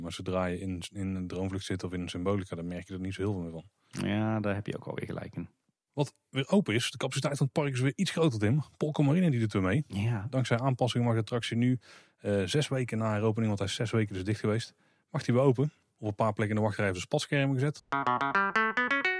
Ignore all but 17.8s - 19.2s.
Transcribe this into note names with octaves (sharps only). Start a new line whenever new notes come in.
C#3
B2
C#3
G3
A3
B3
C#4
F#4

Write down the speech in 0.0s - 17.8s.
Maar zodra je in, in een droomvlucht zit of in een symbolica, dan merk je er niet zo heel veel meer van. Ja, daar heb je ook alweer gelijk in. Wat weer open is, de capaciteit van het park is weer iets groter, Tim. Polka Marine die doet er mee. Ja. Dankzij aanpassing mag de attractie nu uh, zes weken na heropening, want hij is zes weken dus dicht geweest, mag hij weer open. Op een paar plekken in de wachtrij hebben ze spatschermen gezet.